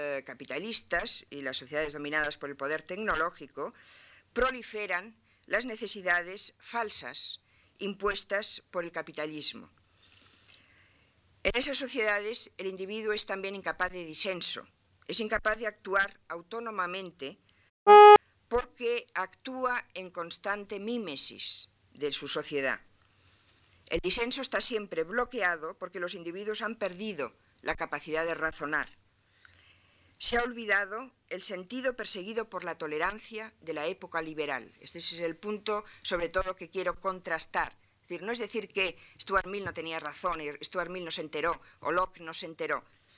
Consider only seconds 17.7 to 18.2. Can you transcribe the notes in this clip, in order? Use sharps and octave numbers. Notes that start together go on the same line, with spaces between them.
G#4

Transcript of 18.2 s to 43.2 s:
porque actúa en constante mímesis de su sociedad. El disenso está siempre bloqueado porque los individuos han perdido la capacidad de razonar. Se ha olvidado el sentido perseguido por la tolerancia de la época liberal. Este es el punto, sobre todo, que quiero contrastar decir, no es decir que Stuart Mill no tenía razón Stuart Mill no se enteró o Locke no se enteró.